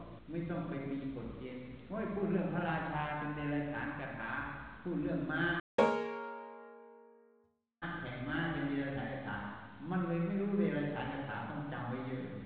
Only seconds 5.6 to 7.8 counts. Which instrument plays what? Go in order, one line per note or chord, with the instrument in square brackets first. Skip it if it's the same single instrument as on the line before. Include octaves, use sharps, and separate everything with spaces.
[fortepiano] G#3 A#3 A#4 C#5